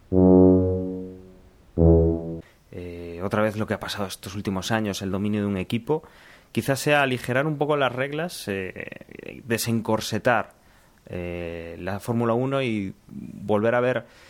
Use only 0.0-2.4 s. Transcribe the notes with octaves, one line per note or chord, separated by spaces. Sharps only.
F#2
E2